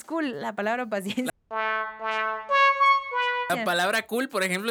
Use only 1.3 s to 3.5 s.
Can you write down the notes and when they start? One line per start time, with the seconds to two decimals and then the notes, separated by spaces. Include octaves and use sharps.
1.51 A3
2.00 A3
2.49 C#5
2.79 C#6
3.12 B4